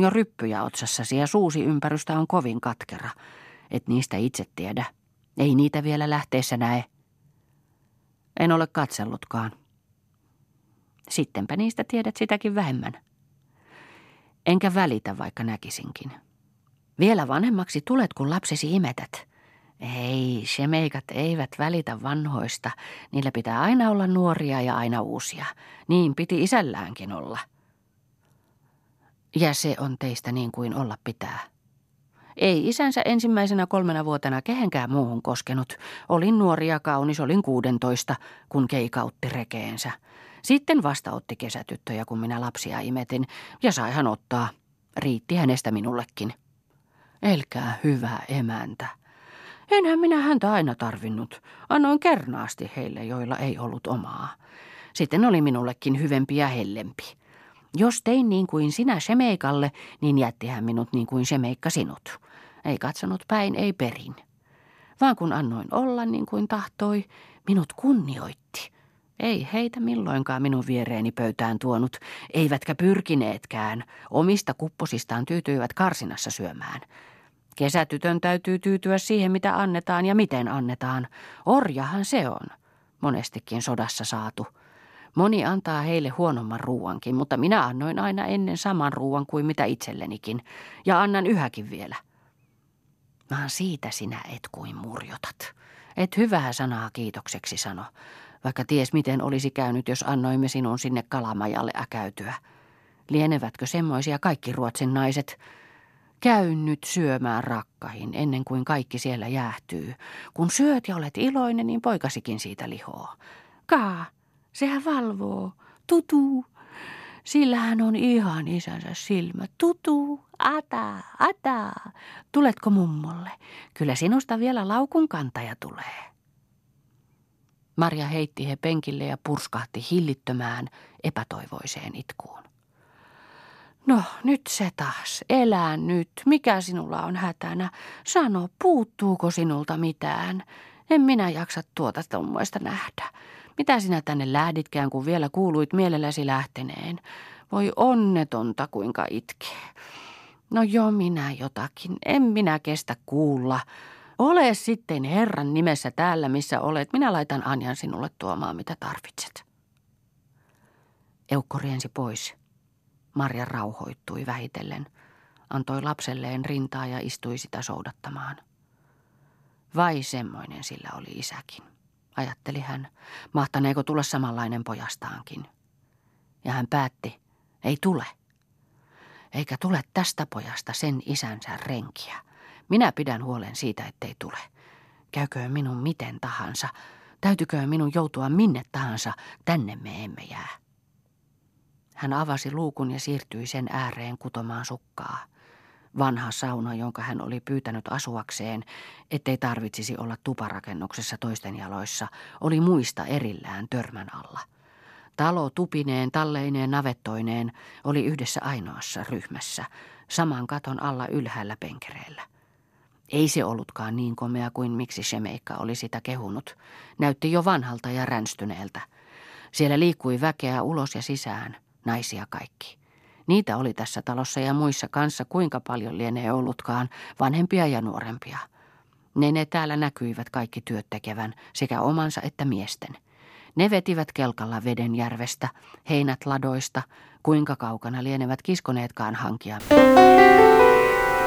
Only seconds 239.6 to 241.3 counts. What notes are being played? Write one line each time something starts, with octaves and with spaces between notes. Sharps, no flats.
D4
C4
F#4
G4
A4
B4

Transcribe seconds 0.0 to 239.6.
jo ryppyjä otsassasi ja suusi ympärystä on kovin katkera. Et niistä itse tiedä. Ei niitä vielä lähteessä näe. En ole katsellutkaan. Sittenpä niistä tiedät sitäkin vähemmän. Enkä välitä, vaikka näkisinkin. Vielä vanhemmaksi tulet, kun lapsesi imetät. Ei, semeikat eivät välitä vanhoista. Niillä pitää aina olla nuoria ja aina uusia. Niin piti isälläänkin olla. Ja se on teistä niin kuin olla pitää. Ei isänsä ensimmäisenä kolmena vuotena kehenkään muuhun koskenut. Olin nuori ja kaunis, olin kuudentoista, kun keikautti rekeensä. Sitten vasta otti kesätyttöjä, kun minä lapsia imetin, ja sai hän ottaa. Riitti hänestä minullekin. Elkää hyvä emäntä. Enhän minä häntä aina tarvinnut. Annoin kernaasti heille, joilla ei ollut omaa. Sitten oli minullekin hyvempi ja hellempi. Jos tein niin kuin sinä Semeikalle, niin jätti hän minut niin kuin Semeikka sinut. Ei katsonut päin, ei perin. Vaan kun annoin olla niin kuin tahtoi, minut kunnioitti. Ei heitä milloinkaan minun viereeni pöytään tuonut, eivätkä pyrkineetkään. Omista kupposistaan tyytyivät karsinassa syömään. Kesätytön täytyy tyytyä siihen, mitä annetaan ja miten annetaan. Orjahan se on, monestikin sodassa saatu. Moni antaa heille huonomman ruuankin, mutta minä annoin aina ennen saman ruuan kuin mitä itsellenikin, ja annan yhäkin vielä. Vaan siitä sinä et kuin murjotat. Et hyvää sanaa kiitokseksi sano, vaikka ties miten olisi käynyt, jos annoimme sinun sinne kalamajalle äkäytyä. Lienevätkö semmoisia kaikki Ruotsin naiset, Käy nyt syömään rakkahin ennen kuin kaikki siellä jäähtyy. Kun syöt ja olet iloinen, niin poikasikin siitä lihoo. Kaa, sehän valvoo. Tutu. Sillä hän on ihan isänsä silmä. Tutu, ata, ata. Tuletko mummolle? Kyllä sinusta vielä laukun kantaja tulee. Marja heitti he penkille ja purskahti hillittömään, epätoivoiseen itkuun. No, nyt se taas. Elää nyt. Mikä sinulla on hätänä? Sano, puuttuuko sinulta mitään? En minä jaksa tuota tommoista nähdä. Mitä sinä tänne lähditkään, kun vielä kuuluit mielelläsi lähteneen? Voi onnetonta, kuinka itkee. No jo minä jotakin. En minä kestä kuulla. Ole sitten Herran nimessä täällä, missä olet. Minä laitan Anjan sinulle tuomaan, mitä tarvitset. Eukko riensi pois. Marja rauhoittui vähitellen, antoi lapselleen rintaa ja istui sitä soudattamaan. Vai semmoinen sillä oli isäkin, ajatteli hän, mahtaneeko tulla samanlainen pojastaankin. Ja hän päätti, ei tule. Eikä tule tästä pojasta sen isänsä renkiä. Minä pidän huolen siitä, ettei tule. Käyköön minun miten tahansa, täytyköön minun joutua minne tahansa, tänne me emme jää. Hän avasi luukun ja siirtyi sen ääreen kutomaan sukkaa. Vanha sauna, jonka hän oli pyytänyt asuakseen, ettei tarvitsisi olla tuparakennuksessa toisten jaloissa, oli muista erillään törmän alla. Talo tupineen, talleineen, navettoineen oli yhdessä ainoassa ryhmässä, saman katon alla ylhäällä penkereillä. Ei se ollutkaan niin komea kuin miksi Shemeikka oli sitä kehunut. Näytti jo vanhalta ja ränstyneeltä. Siellä liikkui väkeä ulos ja sisään, naisia kaikki. Niitä oli tässä talossa ja muissa kanssa kuinka paljon lienee ollutkaan, vanhempia ja nuorempia. Ne ne täällä näkyivät kaikki työt tekevän, sekä omansa että miesten. Ne vetivät kelkalla veden järvestä, heinät ladoista, kuinka kaukana lienevät kiskoneetkaan hankia